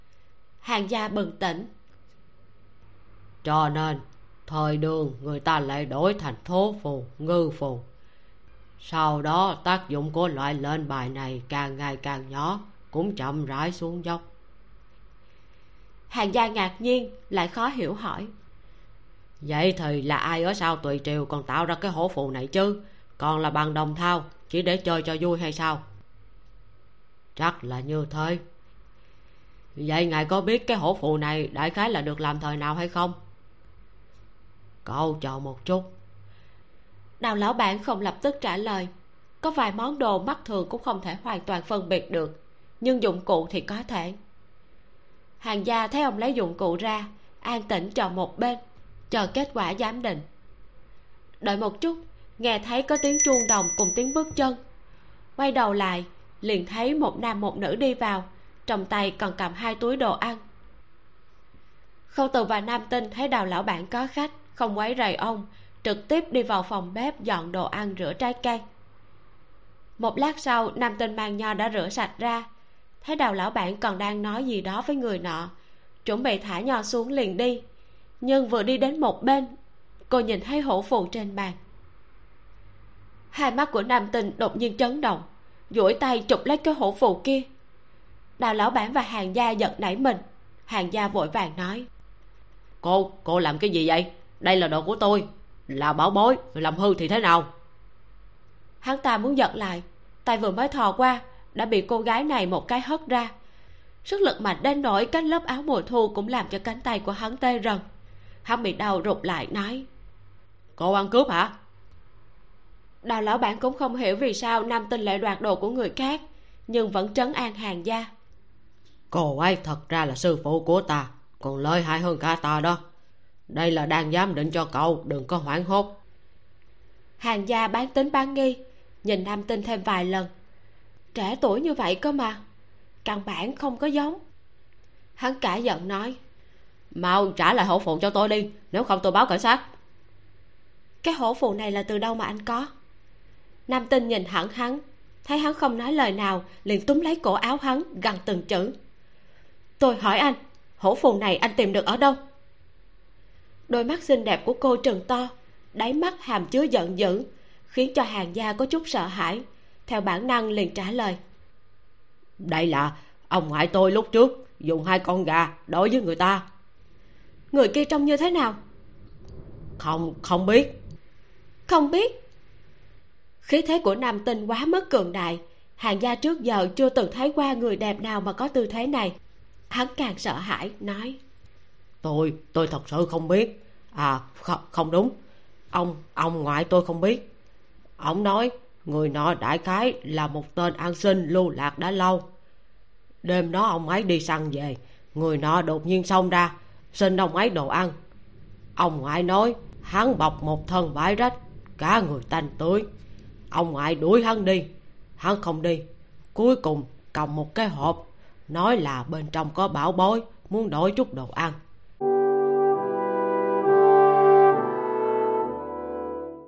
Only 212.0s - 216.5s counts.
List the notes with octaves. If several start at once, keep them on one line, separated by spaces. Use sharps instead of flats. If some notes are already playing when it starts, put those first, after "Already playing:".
Already playing: D3 B3 G4
B2 G3 E4 G4 B4
D3 A3 G4
B2 A3 E4 A4
D2 D3 B3 E4 B4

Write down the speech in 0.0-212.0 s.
Hàng gia bừng tỉnh. Cho nên thời đường người ta lại đổi thành thố phù, ngư phù. Sau đó, tác dụng của loại lên bài này càng ngày càng nhỏ, cũng chậm rãi xuống dốc. Hàng gia ngạc nhiên, lại khó hiểu hỏi. Vậy thì là ai ở sau tùy triều còn tạo ra cái hổ phù này chứ? Còn là bằng đồng thao, chỉ để chơi cho vui hay sao? Chắc là như thế. Vậy ngài có biết cái hổ phù này đại khái là được làm thời nào hay không? Cậu chờ một chút. Đào lão bản không lập tức trả lời. Có vài món đồ mắt thường cũng không thể hoàn toàn phân biệt được, nhưng dụng cụ thì có thể. Hàng gia thấy ông lấy dụng cụ ra, an tĩnh chờ một bên, chờ kết quả giám định. Đợi một chút, nghe thấy có tiếng chuông đồng cùng tiếng bước chân. Quay đầu lại, liền thấy một nam một nữ đi vào, trong tay còn cầm hai túi đồ ăn. Khâu từ và nam tinh thấy đào lão bản có khách không quấy rầy ông, trực tiếp đi vào phòng bếp dọn đồ ăn rửa trái cây. Một lát sau, nam tinh mang nho đã rửa sạch ra. Thấy đào lão bản còn đang nói gì đó với người nọ, chuẩn bị thả nho xuống liền đi. Nhưng vừa đi đến một bên, cô nhìn thấy hổ phù trên bàn. Hai mắt của nam tinh đột nhiên chấn động, duỗi tay chụp lấy cái hổ phù kia. Đào lão bản và hàng gia giật nảy mình. Hàng gia vội vàng nói, cô cô làm cái gì vậy? Đây là đồ của tôi. Là bảo bối. Làm hư thì thế nào? Hắn ta muốn giật lại. Tay vừa mới thò qua đã bị cô gái này một cái hất ra. Sức lực mạnh đến nỗi cách lớp áo mùa thu cũng làm cho cánh tay của hắn tê rần. Hắn bị đau rụt lại nói cô ăn cướp hả? Đào lão bản cũng không hiểu vì sao nam tinh lại đoạt đồ của người khác nhưng vẫn trấn an hàng gia. Cô ấy thật ra là sư phụ của ta. Còn lợi hại hơn cả ta đó đây là đang giám định cho cậu đừng có hoảng hốt. Hàng gia bán tính bán nghi nhìn nam tinh thêm vài lần. Trẻ tuổi như vậy cơ mà căn bản không có giống. Hắn cả giận nói mau trả lại hổ phụ cho tôi đi nếu không tôi báo cảnh sát. Cái hổ phụ này là từ đâu mà anh có? Nam tinh nhìn hẳn hắn thấy hắn không nói lời nào liền túm lấy cổ áo hắn gằn từng chữ. Tôi hỏi anh hổ phù này anh tìm được ở đâu đôi mắt xinh đẹp của cô trừng to đáy mắt hàm chứa giận dữ khiến cho hàng gia có chút sợ hãi. Theo bản năng liền trả lời. Đây là ông ngoại tôi lúc trước dùng hai con gà đối với người ta. Người kia trông như thế nào? Không không biết. Không biết. Khí thế của nam tinh quá mức cường đại. Hàng gia trước giờ chưa từng thấy qua người đẹp nào mà có tư thế này. Hắn càng sợ hãi nói tôi tôi thật sự không biết. À không, không đúng. Ông ông ngoại tôi không biết. Ông nói người nọ đại khái là một tên an sinh lưu lạc đã lâu. Đêm đó ông ấy đi săn về. Người nọ đột nhiên xông ra xin ông ấy đồ ăn. Ông ngoại nói hắn bọc một thân bãi rách cả người tanh tưới. Ông ngoại đuổi hắn đi. Hắn không đi. Cuối cùng cầm một cái hộp nói là bên trong có bảo bối muốn đổi chút đồ ăn